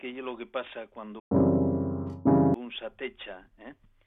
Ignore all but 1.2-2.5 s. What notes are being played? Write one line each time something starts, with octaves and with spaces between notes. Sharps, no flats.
F#2 C#3 E3 G3 C4
F#2 C#3 E3 G3 C4